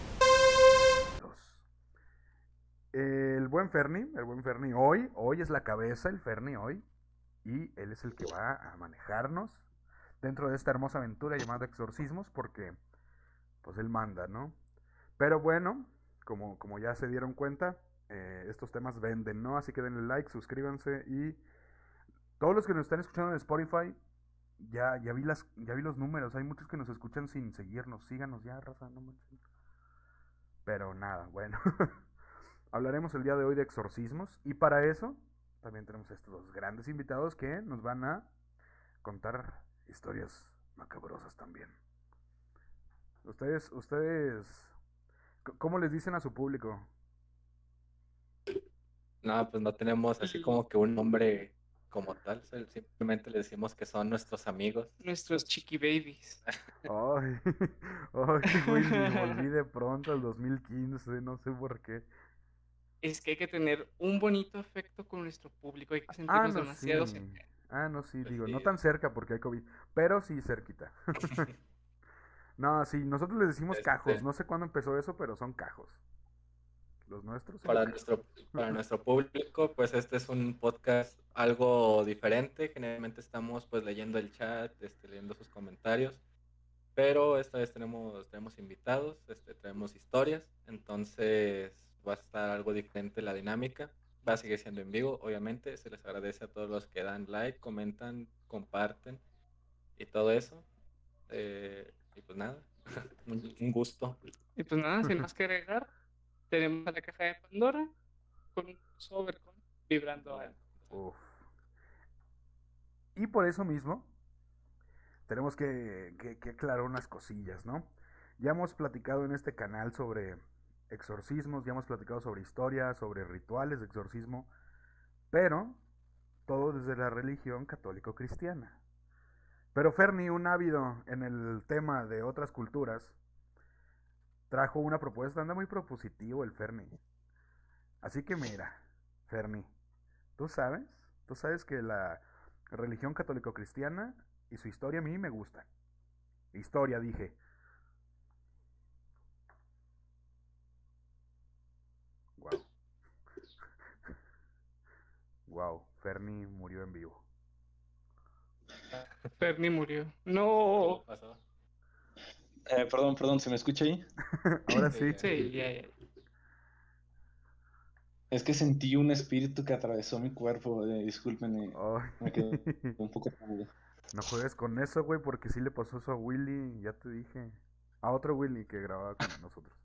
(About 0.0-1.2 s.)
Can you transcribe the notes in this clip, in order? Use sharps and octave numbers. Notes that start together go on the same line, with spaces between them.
C5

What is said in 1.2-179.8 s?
2. El buen Ferni, el buen Ferni hoy, hoy es la cabeza, el Ferni hoy, y él es el que va a manejarnos dentro de esta hermosa aventura llamada Exorcismos, porque pues él manda, ¿no? Pero bueno, como, como ya se dieron cuenta, eh, estos temas venden, ¿no? Así que denle like, suscríbanse y todos los que nos están escuchando en Spotify, ya, ya, vi, las, ya vi los números. Hay muchos que nos escuchan sin seguirnos. Síganos ya, raza, no manches. Pero nada, bueno. Hablaremos el día de hoy de exorcismos y para eso también tenemos estos dos grandes invitados que nos van a contar historias macabrosas también. Ustedes, ustedes, ¿cómo les dicen a su público? No, pues no tenemos así como que un nombre como tal, simplemente le decimos que son nuestros amigos. Nuestros chiqui babies. Ay, ay, güey, me volví de pronto al 2015, no sé por qué. Es que hay que tener un bonito afecto con nuestro público, hay que sentirnos ah, demasiado Ah, no, sí, pues digo, no tan cerca porque hay COVID, pero sí cerquita. no, sí, nosotros les decimos este cajos, no sé cuándo empezó eso, pero son cajos los nuestros. Para nuestro, para nuestro público, pues este es un podcast algo diferente. Generalmente estamos pues leyendo el chat, este, leyendo sus comentarios. Pero esta vez tenemos, tenemos invitados, este, traemos historias. Entonces va a estar algo diferente la dinámica. Va a seguir siendo en vivo, obviamente. Se les agradece a todos los que dan like, comentan, comparten y todo eso. Eh, y pues nada, un gusto. Y pues nada, sin más que agregar, tenemos la caja de Pandora con un con vibrando Y por eso mismo, tenemos que, que, aclarar unas cosillas, ¿no? Ya hemos platicado en este canal sobre exorcismos, ya hemos platicado sobre historia, sobre rituales de exorcismo, pero todo desde la religión católico-cristiana. Pero Ferni, un ávido en el tema de otras culturas, trajo una propuesta, anda muy propositivo el Ferni. Así que mira, Ferni, tú sabes, tú sabes que la religión católico-cristiana y su historia a mí me gusta. Historia, dije. Wow. Wow, Ferni murió en vivo. Ferni murió. No. pasó? Eh, perdón, perdón, ¿se me escucha ahí? Ahora sí. Sí, ya, Es que sentí un espíritu que atravesó mi cuerpo, eh. Me quedé un poco No juegues con eso, güey, porque sí le pasó eso a Willy, ya te dije. A otro Willy que grababa con nosotros.